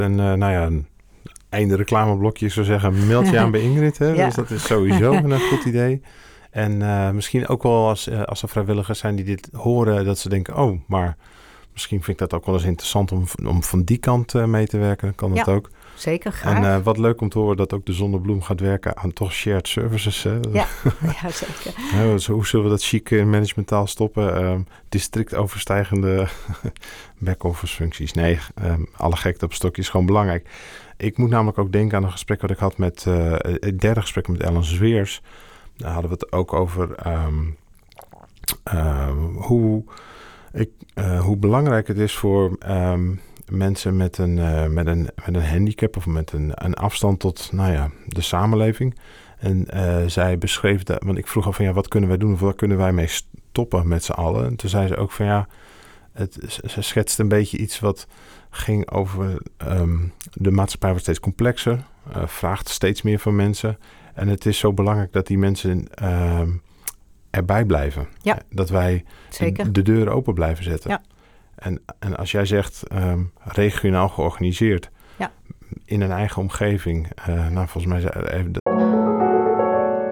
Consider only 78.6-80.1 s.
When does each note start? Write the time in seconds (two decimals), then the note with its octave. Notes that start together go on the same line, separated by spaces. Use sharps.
78.66 A2 F#3 A3 C#5
78.79 B4
78.93 A4
79.06 G#4
79.20 F#4
79.33 A4
79.46 A4
79.59 C#5
79.73 D5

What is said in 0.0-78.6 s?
En uh, nou ja, einde reclameblokje zou zeggen, meld je aan bij Ingrid. Hè? Ja. Dus dat is sowieso een goed idee. En misschien ook wel als, als er vrijwilligers zijn die dit horen, dat ze denken, oh, maar misschien vind ik dat ook wel eens interessant om, om van die kant mee te werken. Kan dat ook. Zeker, graag. En uh, wat leuk om te horen dat ook de Zonnebloem gaat werken aan toch shared services. Hè? Ja, ja, zeker. ja, dus hoe zullen we dat chic in managementtaal stoppen? Um, districtoverstijgende back-office functies. Nee, um, alle gekte op stokje is gewoon belangrijk. Ik moet namelijk ook denken aan een gesprek wat ik had met... Uh, het derde gesprek met Ellen Zweers. Daar hadden we het ook over um, hoe... Uh, hoe belangrijk het is voor um, mensen met een, uh, met, een, met een handicap of met een, een afstand tot nou ja, de samenleving. En uh, zij beschreef dat, want ik vroeg al van ja, wat kunnen wij doen of wat kunnen wij mee stoppen met z'n allen? En toen zei ze ook van ja, het, ze schetst een beetje iets wat ging over um, de maatschappij wordt steeds complexer, vraagt steeds meer van mensen. En het is zo belangrijk dat die mensen uh, erbij blijven. Ja. Dat wij Zeker. de deuren open blijven zetten. Ja. En, en als jij zegt ehm, regionaal georganiseerd, Ja. in een eigen omgeving, eh, nou volgens mij zei- eh,